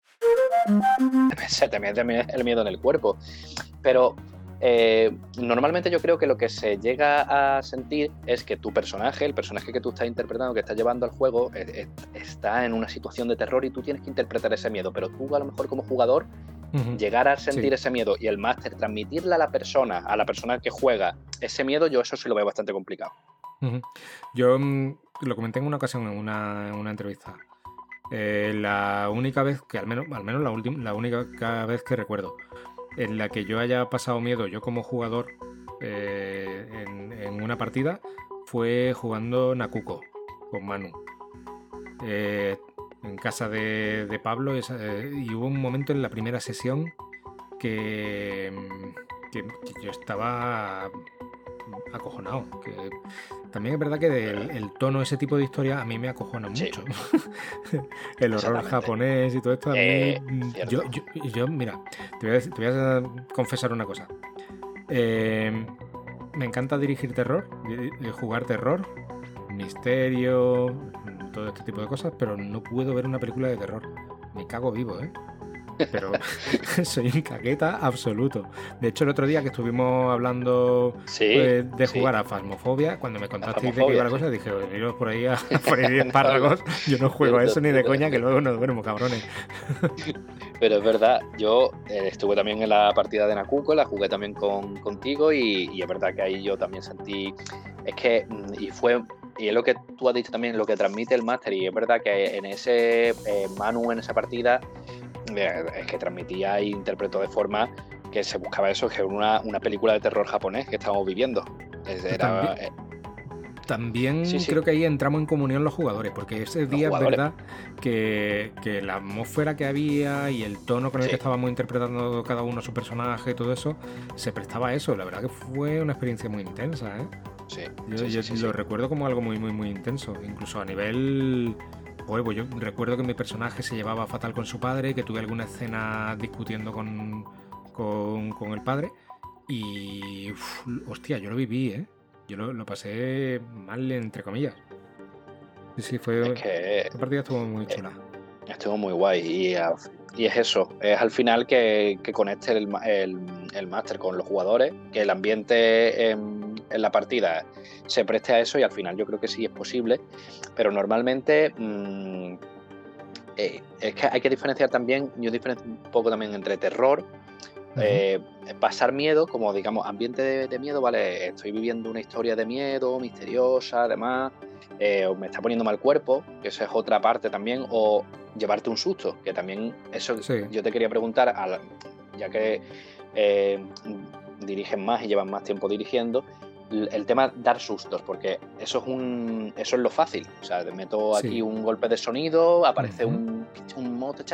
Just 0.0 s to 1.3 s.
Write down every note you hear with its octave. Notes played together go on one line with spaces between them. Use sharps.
A#4
C5
F5
G#3
G5
C4
C4